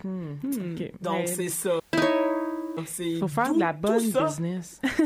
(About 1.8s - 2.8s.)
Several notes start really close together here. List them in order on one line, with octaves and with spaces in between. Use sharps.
E4 D#4 C#5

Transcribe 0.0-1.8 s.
OK. Donc, c'est ça.